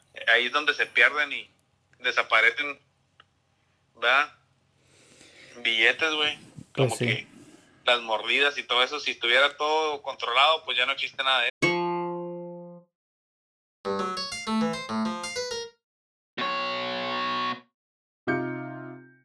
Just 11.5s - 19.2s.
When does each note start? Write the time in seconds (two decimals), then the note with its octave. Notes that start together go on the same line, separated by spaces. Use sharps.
11.62 F3 C#6
13.85 G2
13.99 F#3
14.17 C#5
14.32 F5
14.47 A3
14.61 E3
14.73 C5
14.89 A2
15.05 F3
15.24 F5
15.36 B4
15.51 A#4
16.38 B2 C#5
18.27 C3 D#4 F4 D6 G6 C#7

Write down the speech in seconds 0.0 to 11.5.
ahí es donde se pierden y desaparecen, ¿verdad? Billetes, güey, como pues que las mordidas y todo eso, si estuviera todo controlado, pues ya no existe nada de